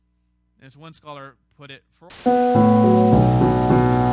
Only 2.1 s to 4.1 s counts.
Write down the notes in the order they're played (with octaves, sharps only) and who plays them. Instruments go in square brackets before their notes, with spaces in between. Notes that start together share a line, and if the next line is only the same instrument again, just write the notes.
[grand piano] B3
A2
F#3
B1
B2
B2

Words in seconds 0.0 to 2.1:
As one scholar put it, for